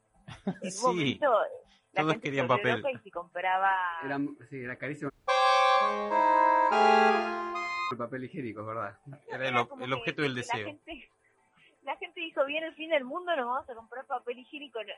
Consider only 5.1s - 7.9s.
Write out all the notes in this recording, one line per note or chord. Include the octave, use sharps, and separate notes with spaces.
C5 C#5 G5 C#6 D6
G#3
D#4 E4 C5
A3 G4 G#4 G#5 F6
F4
C6 D#6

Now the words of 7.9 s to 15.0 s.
el papel higiénico, ¿verdad? Era el, objeto del deseo. La gente, la gente dijo, viene el fin del mundo, nos vamos a comprar papel higiénico.